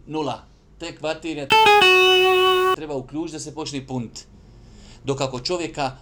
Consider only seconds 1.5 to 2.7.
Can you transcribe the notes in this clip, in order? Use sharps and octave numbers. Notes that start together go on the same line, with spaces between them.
A4
G#4
F#4